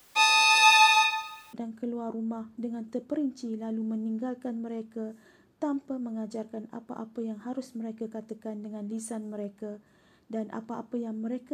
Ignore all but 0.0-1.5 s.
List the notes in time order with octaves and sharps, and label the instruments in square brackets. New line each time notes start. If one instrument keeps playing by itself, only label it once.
[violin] A5 D#6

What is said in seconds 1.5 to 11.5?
dan keluar rumah dengan terperinci lalu meninggalkan mereka tanpa mengajarkan apa-apa yang harus mereka katakan dengan lisan mereka dan apa-apa yang mereka